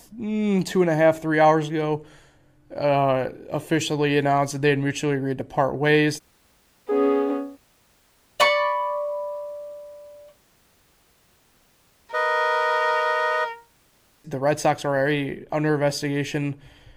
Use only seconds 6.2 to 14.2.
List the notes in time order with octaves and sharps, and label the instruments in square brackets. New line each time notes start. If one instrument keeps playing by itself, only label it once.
[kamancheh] B3 C#4 [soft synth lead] G#4
[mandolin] D5 B5 C#6
[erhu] A#4 [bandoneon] B4 D#5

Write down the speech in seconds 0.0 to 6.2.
mm, two and a half, three hours ago uh, officially announced that they had mutually agreed to part ways.